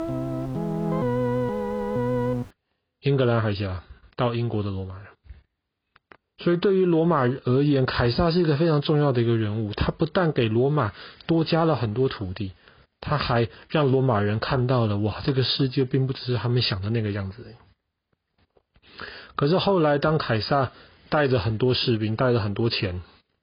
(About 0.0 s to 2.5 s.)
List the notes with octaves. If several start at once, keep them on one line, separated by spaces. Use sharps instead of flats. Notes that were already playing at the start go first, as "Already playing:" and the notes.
Already playing: E4
C3
E3 G#3
C5
B2 B4
G#3
B2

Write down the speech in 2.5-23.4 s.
英格兰海峡到英国的罗马人，所以对于罗马而言，凯撒是一个非常重要的一个人物。他不但给罗马多加了很多土地，他还让罗马人看到了哇，这个世界并不只是他们想的那个样子。可是后来，当凯撒带着很多士兵，带着很多钱，